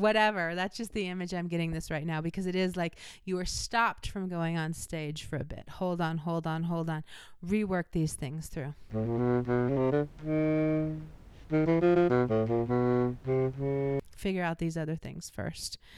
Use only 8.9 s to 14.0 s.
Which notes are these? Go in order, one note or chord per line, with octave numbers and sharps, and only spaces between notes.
A2
A#2
B2
B2
C#3
C3
D3
D#3
D#3
E3
F3
F3
B2
A2
A#2
B2
C3
C#3